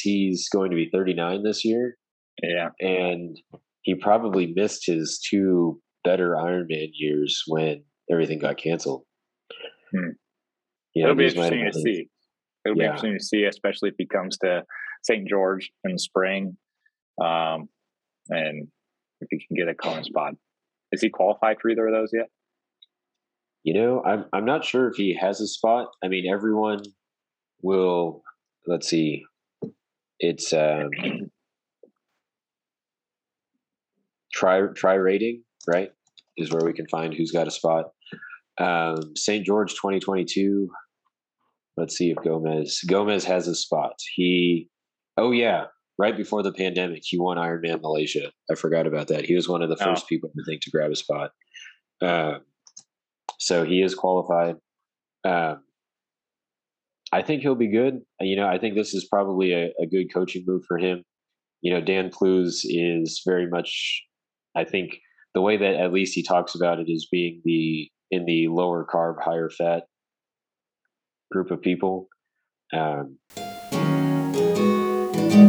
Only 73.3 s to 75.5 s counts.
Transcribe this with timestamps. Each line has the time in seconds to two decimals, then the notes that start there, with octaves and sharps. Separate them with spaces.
73.37 F5
73.72 D#3 F#3 A#3 C#4
74.34 F2 G#2 G#4
74.55 G#3 B3 F#4
75.14 E3 D4
75.29 E2 G#3 B3 G4 D5 F#5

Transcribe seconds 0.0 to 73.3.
he's going to be 39 this year. Yeah, and he probably missed his two better Ironman years when everything got canceled. Hmm. You know, It'll be interesting to see. It'll yeah. be interesting to see, especially if he comes to St. George in the spring, um, and if he can get a Kona spot. Is he qualified for either of those yet? You know, I'm I'm not sure if he has a spot. I mean, everyone will. Let's see. It's um, try try rating right is where we can find who's got a spot. Um, St. George 2022. Let's see if Gomez Gomez has a spot. He, oh yeah, right before the pandemic, he won Ironman Malaysia. I forgot about that. He was one of the first oh. people I think to grab a spot. Um, so he is qualified. Um, I think he'll be good. You know, I think this is probably a, a good coaching move for him. You know, Dan Plews is very much, I think, the way that at least he talks about it is being the in the lower carb, higher fat group of people. Um,